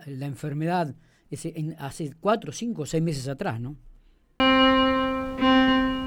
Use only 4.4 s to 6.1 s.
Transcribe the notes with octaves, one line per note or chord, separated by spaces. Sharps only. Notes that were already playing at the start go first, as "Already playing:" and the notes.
Already playing: C4
C4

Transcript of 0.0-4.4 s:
la enfermedad ese, en, hace cuatro, cinco, seis meses atrás, ¿no?